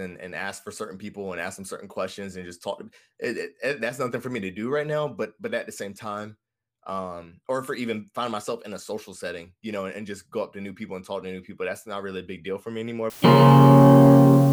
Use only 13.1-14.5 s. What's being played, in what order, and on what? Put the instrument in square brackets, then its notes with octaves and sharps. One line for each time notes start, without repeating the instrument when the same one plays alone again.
[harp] C#3 [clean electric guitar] F3 A#3 F4 [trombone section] C#4 G4